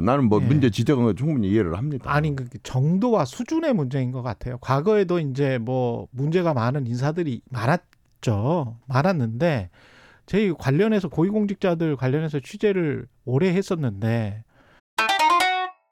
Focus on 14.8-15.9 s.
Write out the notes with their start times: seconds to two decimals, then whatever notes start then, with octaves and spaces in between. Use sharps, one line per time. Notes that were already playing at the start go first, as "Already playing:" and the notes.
14.99 A3
15.09 G4
15.19 D#4
15.30 F4
15.40 F#4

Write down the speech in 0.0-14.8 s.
나는 뭐 네. 문제 지적은 충분히 이해를 합니다. 아니 그 정도와 수준의 문제인 것 같아요. 과거에도 이제 뭐 문제가 많은 인사들이 많았죠. 많았는데 저희 관련해서 고위공직자들 관련해서 취재를 오래 했었는데